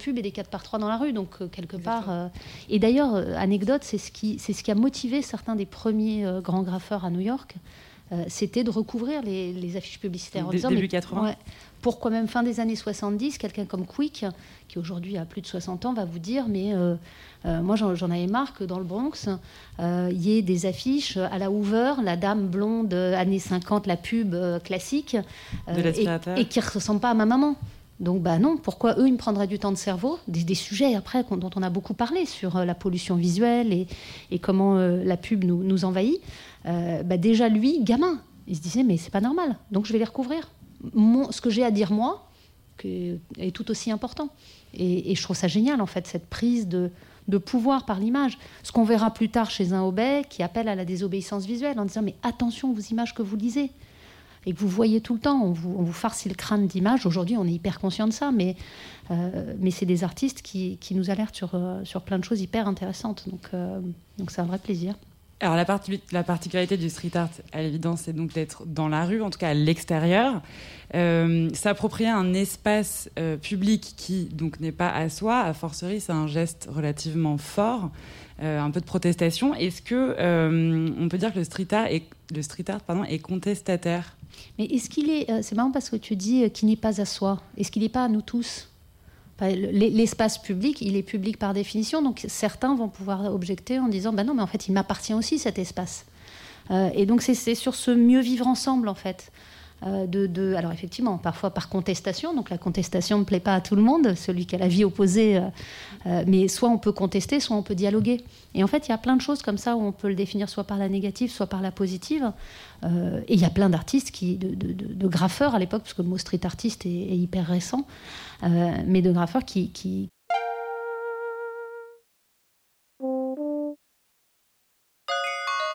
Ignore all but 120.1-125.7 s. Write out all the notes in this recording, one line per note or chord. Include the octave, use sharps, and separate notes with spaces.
A#4 F5 G5
C4
D4
C#5 F5 D#6 F#6
C7 C#7 D#7
C#6 D6
D#5